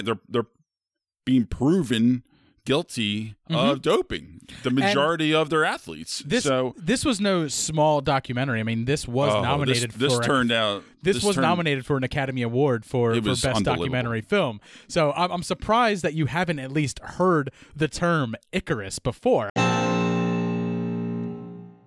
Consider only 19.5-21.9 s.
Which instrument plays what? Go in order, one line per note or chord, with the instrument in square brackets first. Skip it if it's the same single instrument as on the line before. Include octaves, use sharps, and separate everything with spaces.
[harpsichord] A#1 C4 A5